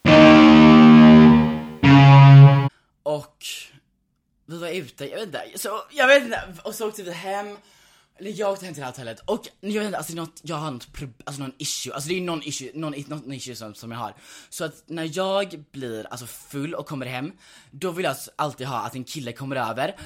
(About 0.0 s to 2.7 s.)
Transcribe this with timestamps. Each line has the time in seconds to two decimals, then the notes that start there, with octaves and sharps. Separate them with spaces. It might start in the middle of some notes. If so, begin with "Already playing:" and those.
0.06 D#2 D#4
1.84 C#3